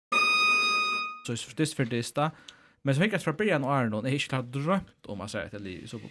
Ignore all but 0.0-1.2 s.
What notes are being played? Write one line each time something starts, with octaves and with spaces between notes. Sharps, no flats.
D#6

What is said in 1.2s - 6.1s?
så är det för det sta. Men så fick från början Arnon är inte drömt om att säga till i Super